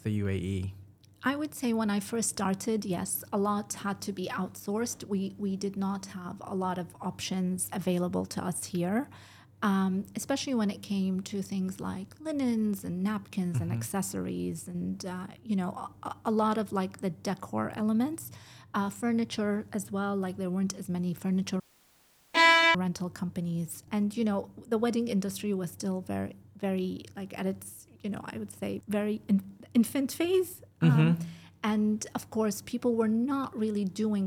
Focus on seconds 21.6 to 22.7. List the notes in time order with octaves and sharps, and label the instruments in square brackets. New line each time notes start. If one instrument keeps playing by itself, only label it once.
[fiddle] E4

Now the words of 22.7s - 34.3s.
rental companies, and you know the wedding industry was still very, very like at its, you know, I would say very in, infant phase. Um, and of course, people were not really doing